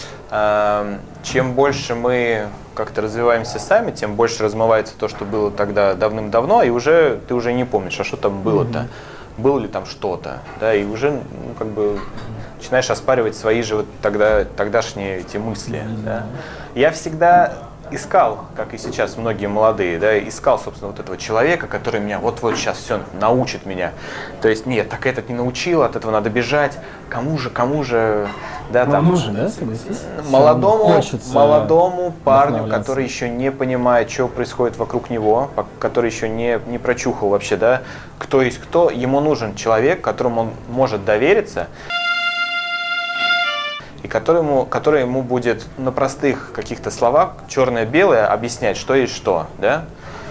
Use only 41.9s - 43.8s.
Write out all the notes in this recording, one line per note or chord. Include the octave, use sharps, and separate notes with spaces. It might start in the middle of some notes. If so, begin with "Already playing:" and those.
Already playing: F5
F5
D5